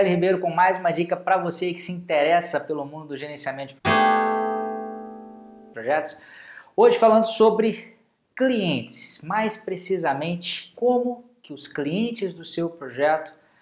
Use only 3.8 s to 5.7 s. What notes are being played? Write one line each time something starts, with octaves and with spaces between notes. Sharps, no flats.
A3 B3 D4 D#4 G4 G#4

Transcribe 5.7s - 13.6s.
projetos. Hoje falando sobre clientes, mais precisamente como que os clientes do seu projeto